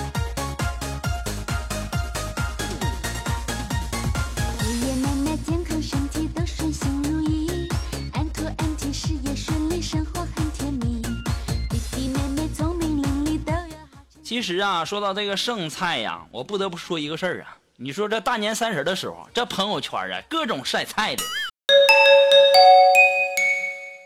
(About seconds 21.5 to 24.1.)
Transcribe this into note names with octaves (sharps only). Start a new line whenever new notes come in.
C#5
A5
C#5
C#5
F#5
D#7
C#7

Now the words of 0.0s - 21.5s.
其实啊，说到这个剩菜呀，我不得不说一个事儿啊。你说这大年三十的时候，这朋友圈啊，各种晒菜的，